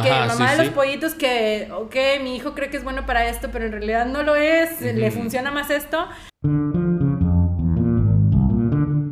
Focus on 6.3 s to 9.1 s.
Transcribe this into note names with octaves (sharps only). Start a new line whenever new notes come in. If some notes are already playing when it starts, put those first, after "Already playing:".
D3
F3
C#3
F2
E2
A#2
G#1
C2
A#2
D3
D3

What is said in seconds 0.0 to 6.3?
que mamá de los pollitos que, ok, mi hijo cree que es bueno para esto, pero en realidad no lo es, le funciona más esto.